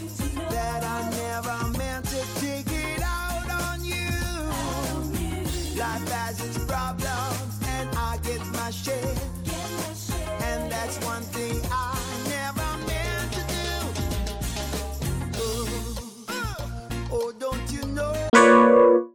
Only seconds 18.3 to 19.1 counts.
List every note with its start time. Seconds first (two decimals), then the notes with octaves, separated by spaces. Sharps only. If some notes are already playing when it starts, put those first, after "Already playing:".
18.33 A#3 F4 B4 C#5 D5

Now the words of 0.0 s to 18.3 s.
that I never meant to take it out on you. Life has its problems, and I get my share. And that's one thing I never meant to do. Oh, oh, don't you know